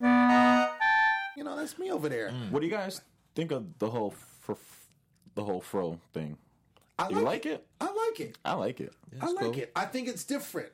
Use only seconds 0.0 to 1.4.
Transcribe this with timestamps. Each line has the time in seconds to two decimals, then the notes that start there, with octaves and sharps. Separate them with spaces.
0.03 B3 D5
0.29 D#5 F#5 A#5
0.81 G5 A5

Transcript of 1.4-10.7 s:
you know, that's me over there. what do you guys think of the whole fr- the whole fro thing? I You like it? I like it. I like it. I like cool. it. I think it's different.